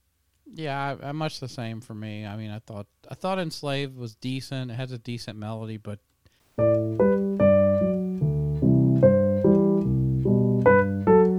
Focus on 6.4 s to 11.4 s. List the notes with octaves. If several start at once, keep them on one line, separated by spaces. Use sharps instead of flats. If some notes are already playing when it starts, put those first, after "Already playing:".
A2 D5
G3 B4
G2 D5
F#3
D2
C3 E3 G3
G2 C5
E3 G3
C2
B2 G3
G2 B4
F#3 A4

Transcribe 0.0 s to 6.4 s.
Yeah, I, I, much the same for me. I mean, I thought I thought Enslaved was decent. It has a decent melody, but